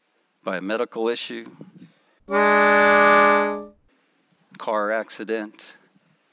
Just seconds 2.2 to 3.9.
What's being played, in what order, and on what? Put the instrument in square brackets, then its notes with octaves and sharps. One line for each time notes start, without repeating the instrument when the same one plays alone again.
[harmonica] G#3 D4 D5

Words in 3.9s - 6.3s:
car accident,